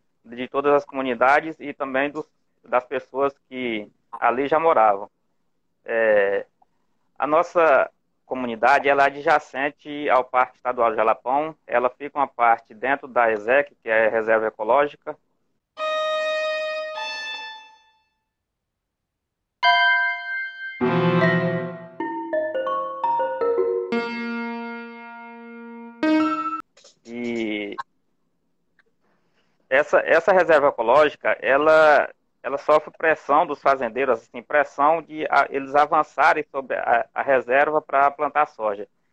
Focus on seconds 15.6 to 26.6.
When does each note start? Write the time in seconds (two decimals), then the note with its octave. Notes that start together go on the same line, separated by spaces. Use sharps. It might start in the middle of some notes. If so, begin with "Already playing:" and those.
15.79 D#5
16.96 A5
19.63 F5 B5 G6 C7
20.81 B2 E3 F3
21.19 C5 E5 A#6
22.00 E4
22.33 D#5
22.55 C5
22.67 C#6
23.04 A#5
23.19 C5
23.41 A#4
23.58 F#4
23.92 A#3
26.03 D#4
26.20 E6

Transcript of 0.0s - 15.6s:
de todas as comunidades e também dos, das pessoas que ali já moravam. É, a nossa comunidade ela é adjacente ao Parque Estadual de Jalapão. Ela fica uma parte dentro da ESEC, que é Reserva Ecológica.